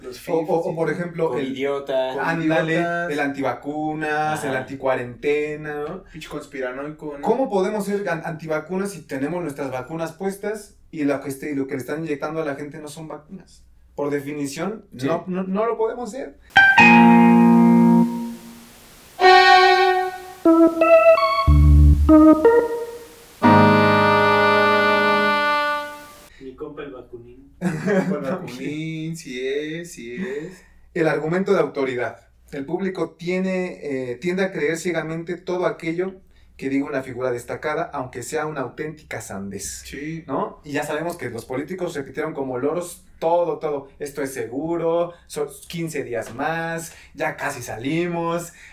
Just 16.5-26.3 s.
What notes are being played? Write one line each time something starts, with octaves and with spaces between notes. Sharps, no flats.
G5
F3 A#3 G#5 A#5
F#4 G5
E4
E5
C#6
D2
D#4
A#4
D#2 G#2 G#3 D4